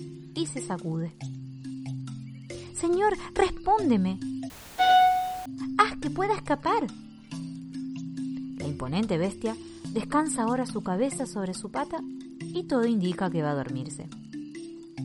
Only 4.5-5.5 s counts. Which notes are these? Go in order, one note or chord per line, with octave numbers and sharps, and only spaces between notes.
F#5